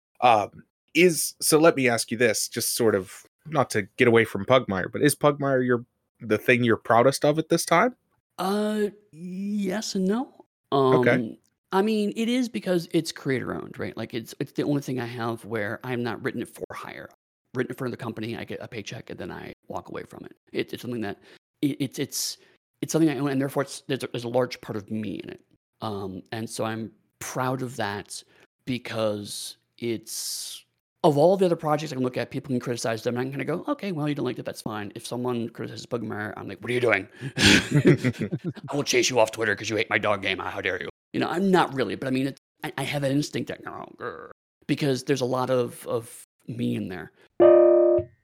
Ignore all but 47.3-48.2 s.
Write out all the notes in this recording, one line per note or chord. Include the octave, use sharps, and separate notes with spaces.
F4 D5 D#5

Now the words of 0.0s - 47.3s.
um, is so. Let me ask you this, just sort of not to get away from Pugmire, but is Pugmire your the thing you're proudest of at this time? Uh, yes and no. Um, Okay. I mean, it is because it's creator owned, right? Like it's it's the only thing I have where I'm not written it for hire. Written it for the company, I get a paycheck, and then I walk away from it. it it's something that it, it's it's it's something I own, and therefore there's, a, there's a large part of me in it. Um, and so I'm proud of that because it's of all the other projects I can look at, people can criticize them, and I'm going to go, okay, well, you don't like it, that's fine. If someone criticizes Pugmire, I'm like, what are you doing? I will chase you off Twitter because you hate my dog game. How dare you? You know, I'm not really, but I mean, I, I have that instinct that, because there's a lot of, of me in there.